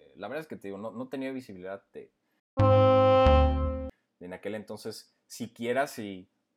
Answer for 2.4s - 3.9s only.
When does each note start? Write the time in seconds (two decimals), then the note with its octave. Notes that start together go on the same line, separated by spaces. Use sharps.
2.59 G#2 C4
3.26 D2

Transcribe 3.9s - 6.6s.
en aquel entonces, siquiera si